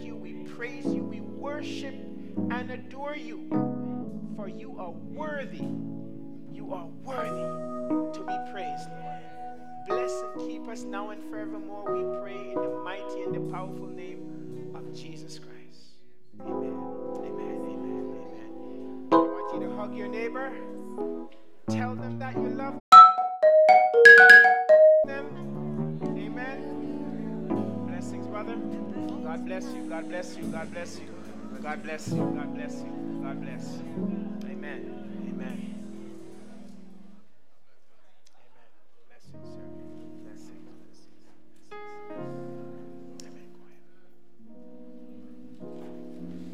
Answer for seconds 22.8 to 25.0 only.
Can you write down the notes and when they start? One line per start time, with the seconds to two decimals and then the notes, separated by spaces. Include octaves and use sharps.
22.92 F#5 E6
23.18 F#5
23.43 D#5
23.69 F#5
23.94 A#4
24.05 G#6
24.18 F#5 F#6
24.30 G#6
24.44 F#5
24.69 D#5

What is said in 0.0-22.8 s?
you, we praise you, we worship and adore you. For you are worthy. You are worthy to be praised, Lord. Bless and keep us now and forevermore, we pray in the mighty and the powerful name of Jesus Christ. Amen. Amen. Amen. Amen. I want you to hug your neighbor. Tell them that you love